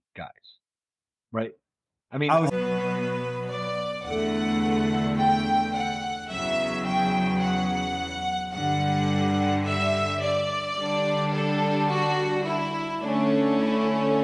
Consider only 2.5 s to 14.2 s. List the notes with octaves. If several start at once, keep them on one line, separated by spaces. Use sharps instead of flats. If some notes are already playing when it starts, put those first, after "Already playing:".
Already playing: B2 F#3 B3 B4
D5
E2 D3 A3 F#5
G5
F#5
E2 C#3 F#3 E5
G5
F#5
G2 D3 G3 F#5
E5
D5
D3 G3 D4
A4
F#4
E4
D3 A3 C#4 D4
E4